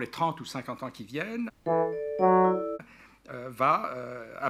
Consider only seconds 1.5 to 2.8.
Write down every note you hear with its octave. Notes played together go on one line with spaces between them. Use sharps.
E3 A4
D5
F#3 D5
E4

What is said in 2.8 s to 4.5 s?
euh, va euh,